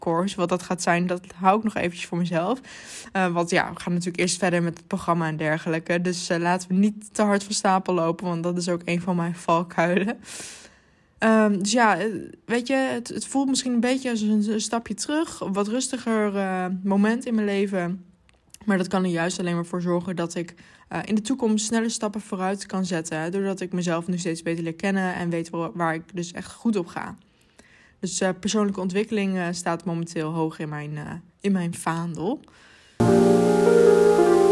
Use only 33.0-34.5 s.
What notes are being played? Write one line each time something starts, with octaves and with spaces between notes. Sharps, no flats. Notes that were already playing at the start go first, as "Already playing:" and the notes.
Already playing: A#2 F3 G#3 D4 G#4
G4
G4
G#4
A#4
G#4
G#4
F4
G4